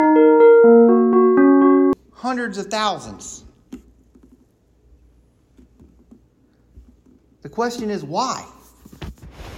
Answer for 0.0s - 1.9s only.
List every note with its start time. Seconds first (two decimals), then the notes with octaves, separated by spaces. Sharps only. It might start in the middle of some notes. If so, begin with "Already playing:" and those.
Already playing: D#4
0.16 A#4
0.40 A#4
0.64 A#3
0.89 F#4
1.13 F#4
1.37 C#4
1.61 F#4